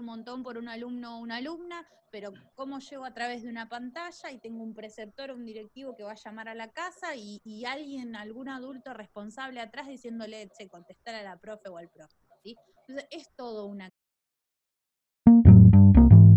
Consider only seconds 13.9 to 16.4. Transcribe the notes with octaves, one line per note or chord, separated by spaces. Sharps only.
A#3
F2 A2 F#3
G2
C2 A#3
G#2 E3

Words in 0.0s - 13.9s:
un montón por un alumno o una alumna, pero cómo llego a través de una pantalla y tengo un preceptor o un directivo que va a llamar a la casa y, alguien, algún adulto responsable atrás diciéndole, che, contestar a la profe o al profe, ¿sí? Entonces es todo una